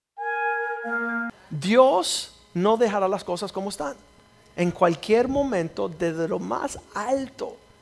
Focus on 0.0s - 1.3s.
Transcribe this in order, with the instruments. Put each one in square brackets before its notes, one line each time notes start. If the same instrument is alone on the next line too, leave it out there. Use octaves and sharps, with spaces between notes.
[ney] A#4 [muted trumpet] G#5
[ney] A#3 [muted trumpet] F5